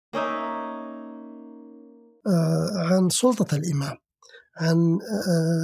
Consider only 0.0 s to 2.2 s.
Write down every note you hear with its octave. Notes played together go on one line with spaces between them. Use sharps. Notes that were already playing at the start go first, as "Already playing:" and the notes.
A#3 C#4 D#4 E5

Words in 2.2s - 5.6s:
عن سلطة الإمام عن